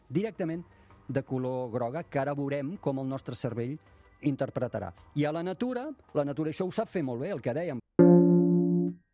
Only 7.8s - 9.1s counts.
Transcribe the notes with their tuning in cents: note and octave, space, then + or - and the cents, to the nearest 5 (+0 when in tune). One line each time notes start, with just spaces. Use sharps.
F3 +0 C#4 +45 F4 +0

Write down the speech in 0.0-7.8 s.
directament de color groga, que ara veurem com el nostre cervell interpretarà. I a la natura, la natura això ho sap fer molt bé, el que dèiem,